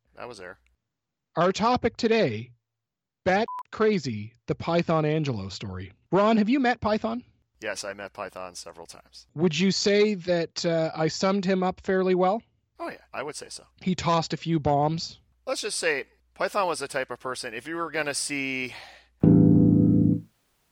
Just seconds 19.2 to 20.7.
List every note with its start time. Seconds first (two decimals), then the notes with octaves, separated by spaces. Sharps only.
19.23 A1 E2 G2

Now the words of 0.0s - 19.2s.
That was there. Our topic today bat crazy the Python Anghelo story. Ron, have you met Python? Yes, I met Python several times. Would you say that uh, I summed him up fairly well? Oh, yeah, I would say so. He tossed a few bombs. Let's just say Python was the type of person, if you were going to see,